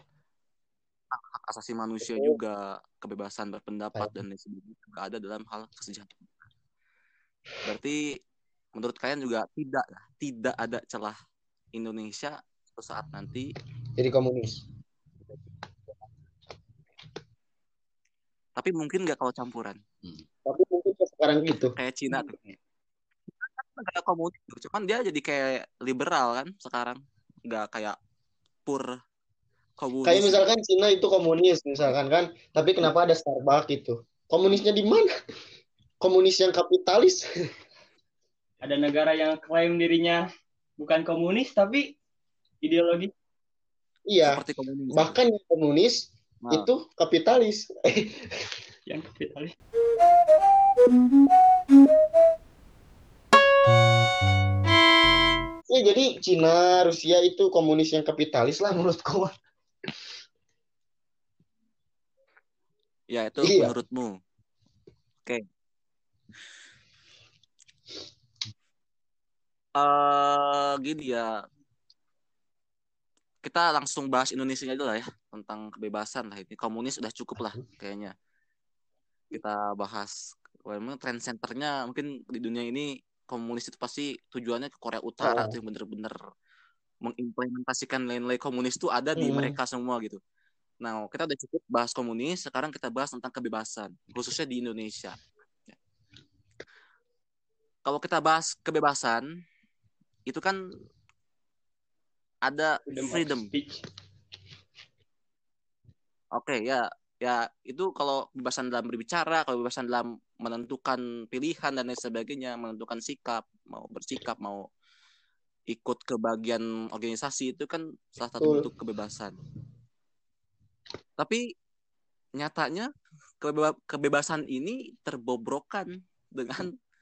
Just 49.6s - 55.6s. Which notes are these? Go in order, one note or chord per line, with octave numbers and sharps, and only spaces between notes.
A#4
F5
D#5
G5
B4
B3
C#4
F#5
C#4
D#5
E5
C#5
A#2 F#5
G2
E4 C6
F1